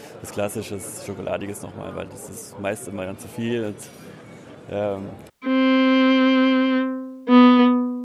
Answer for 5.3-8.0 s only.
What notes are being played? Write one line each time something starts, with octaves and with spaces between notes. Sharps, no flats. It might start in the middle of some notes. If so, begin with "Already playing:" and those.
C4
B3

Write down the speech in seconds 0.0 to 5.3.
das klassisches Schokoladiges nochmal, weil das ist meist immer dann zu viel und ähm,